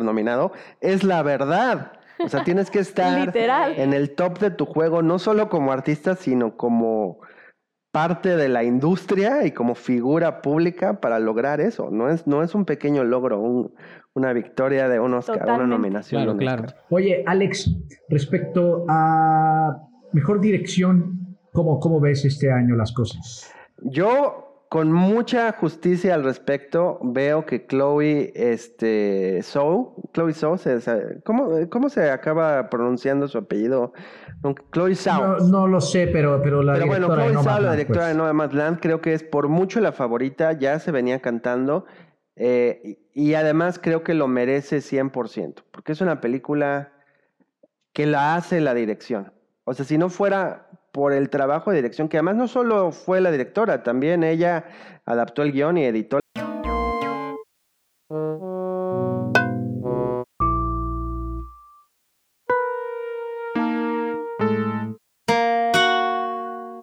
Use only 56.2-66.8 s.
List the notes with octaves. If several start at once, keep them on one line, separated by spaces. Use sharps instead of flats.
A3 B3 D4 D#4
A#1 A#3 C6
D3 C#4
D#3
F#3
G#2 B2
B4 C5 F5
C#2 B2
A#1 E4 D6
A#4 B4
A#3 D#4 F5 A5
A2 G#3 A4
A#3
F#4 F#5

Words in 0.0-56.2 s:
nominado. Es la verdad. O sea, tienes que estar Literal. en el top de tu juego, no solo como artista, sino como parte de la industria y como figura pública para lograr eso. No es, no es un pequeño logro, un- una victoria de un Oscar, una nominación. Claro, un claro. Oye, Alex, respecto a mejor dirección, ¿cómo, cómo ves este año las cosas? Yo, con mucha justicia al respecto, veo que Chloe este, Chloe se- se- ¿cómo, ¿cómo se acaba pronunciando su apellido? Chloe Zhao. No, no lo sé, pero, pero la Pero bueno, directora de Chloe Zhao, la directora pues. de Nomadland, creo que es por mucho la favorita, ya se venía cantando, eh, y, y además creo que lo merece 100%, porque es una película que la hace la dirección. O sea, si no fuera por el trabajo de dirección, que además no solo fue la directora, también ella adaptó el guion y editó